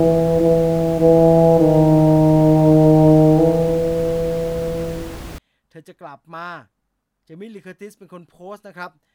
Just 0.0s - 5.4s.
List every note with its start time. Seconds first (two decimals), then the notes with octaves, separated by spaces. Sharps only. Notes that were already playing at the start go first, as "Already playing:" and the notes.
Already playing: E3
0.41 E3
1.00 E3
1.60 D#3
3.38 E3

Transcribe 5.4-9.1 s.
เธอจะกลับมาเจมี่ลิคติสเป็นคนโพสต์นะครับ